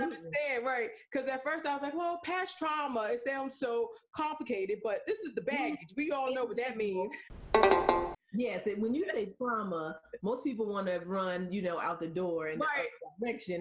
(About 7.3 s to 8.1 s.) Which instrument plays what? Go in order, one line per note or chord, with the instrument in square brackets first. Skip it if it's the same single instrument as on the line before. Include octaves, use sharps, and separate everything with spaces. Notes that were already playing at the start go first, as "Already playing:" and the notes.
[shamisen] A3
G3
F3
F3